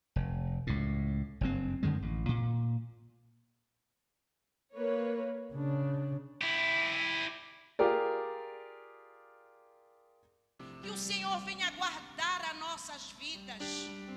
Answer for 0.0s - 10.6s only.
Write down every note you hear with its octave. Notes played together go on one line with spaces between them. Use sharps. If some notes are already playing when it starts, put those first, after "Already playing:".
F1
C#2 A2
F#1 G2 C4
F#2 D3 D#3 G#3
A1
A#2
A#3 B4 C#5
C#3 D4
E4 G4
F4 G4 G#4 A#4 D5